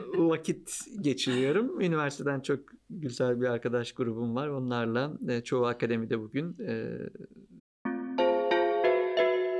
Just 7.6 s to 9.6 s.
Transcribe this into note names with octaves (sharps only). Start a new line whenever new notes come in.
A3 C4 F4
F4 G#4 C5 F5 A5
F4 G#4 C5 F5 A5
F#4 B4 E5
F#4 B4 E5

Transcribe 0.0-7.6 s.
vakit geçiriyorum. Üniversiteden çok güzel bir arkadaş grubum var. Onlarla e, çoğu akademide bugün e,